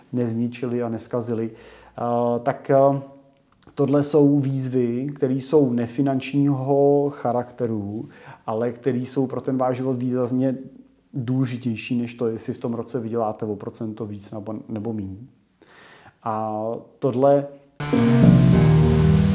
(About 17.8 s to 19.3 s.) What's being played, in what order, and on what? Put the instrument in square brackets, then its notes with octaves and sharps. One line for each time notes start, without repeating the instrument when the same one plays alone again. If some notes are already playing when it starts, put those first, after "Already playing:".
Already playing: [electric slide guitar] D3
[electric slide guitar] A#2 [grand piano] A#3
[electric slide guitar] C3
[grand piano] A#1
[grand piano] D#2 [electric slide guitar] A#2
[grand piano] D#2
[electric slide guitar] F2
G2